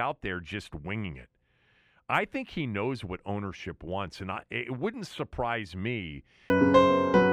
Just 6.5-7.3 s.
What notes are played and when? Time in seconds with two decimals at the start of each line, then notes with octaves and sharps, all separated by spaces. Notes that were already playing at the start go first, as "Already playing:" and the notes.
Already playing: F#2 B4
6.61 C#3
6.74 C5
6.88 B3
7.14 F#3 B4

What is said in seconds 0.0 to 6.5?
out there just winging it. I think he knows what ownership wants, and I, it wouldn't surprise me